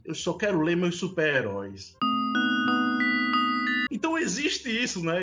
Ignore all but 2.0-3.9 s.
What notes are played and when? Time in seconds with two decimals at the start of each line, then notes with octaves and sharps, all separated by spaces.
2.02 A3 C4 D#6
2.35 B3 D#4 F#6
2.67 B3 D#4 D#6
3.00 B6
3.33 D#6
3.67 A6